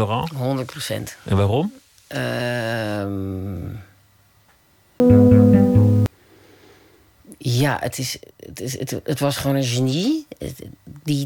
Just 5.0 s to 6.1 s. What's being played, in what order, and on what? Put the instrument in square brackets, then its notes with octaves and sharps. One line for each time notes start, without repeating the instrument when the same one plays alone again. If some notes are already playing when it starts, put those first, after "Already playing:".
Already playing: [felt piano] B3
[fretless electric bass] G#2
G#2
G3
G#2